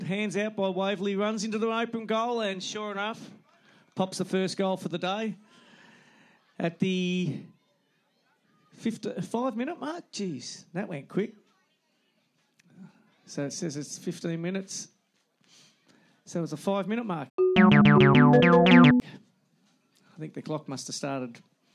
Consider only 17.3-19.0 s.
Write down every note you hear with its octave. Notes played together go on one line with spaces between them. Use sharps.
F#4
F#3 G#3
D3 G#3
D3
C#3 F#4
D3 B3
B4
F3
B4
F#3
F3 B3
D3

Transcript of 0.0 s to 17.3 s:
Hands out by Waverley, runs into the open goal, and sure enough, pops the first goal for the day. At the 50, five minute mark, jeez, that went quick. So it says it's 15 minutes. So it's a five minute mark.